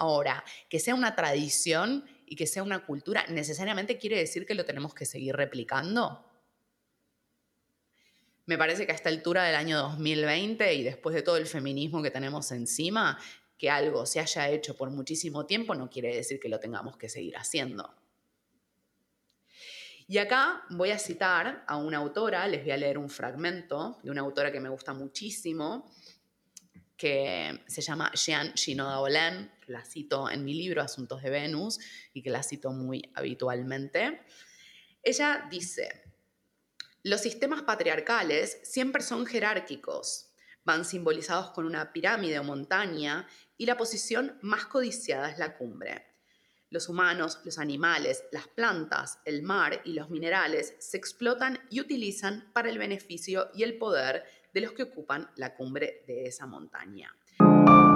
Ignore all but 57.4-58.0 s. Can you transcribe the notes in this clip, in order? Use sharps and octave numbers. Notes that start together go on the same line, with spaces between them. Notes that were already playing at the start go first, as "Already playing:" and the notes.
Already playing: D3 F3 G#3 D#6
D6